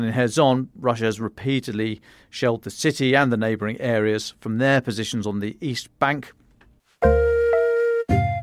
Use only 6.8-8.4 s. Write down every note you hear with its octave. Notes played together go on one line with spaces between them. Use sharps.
D2 A#4 C5 F5
E5
F2 G#2 C3 F5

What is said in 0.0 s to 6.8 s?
in Kherson, Russia has repeatedly shelled the city and the neighbouring areas from their positions on the east bank.